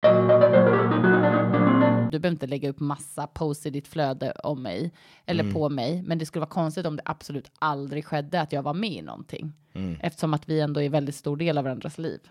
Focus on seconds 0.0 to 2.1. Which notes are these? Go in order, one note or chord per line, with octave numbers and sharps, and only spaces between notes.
A#2 F#3 D#5
D#5
D5
A#2 F#3 C5
A#4
G4
A4
D#4
A#2 F#3 F#4
D#4
D4
D#4
A#2 F#3 D4
C4
D4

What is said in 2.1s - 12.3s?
Du behöver inte lägga upp massa post i ditt flöde om mig, eller på mig. Men det skulle vara konstigt om det absolut aldrig skedde att jag var med i någonting. Eftersom att vi ändå är väldigt stor del av varandras liv.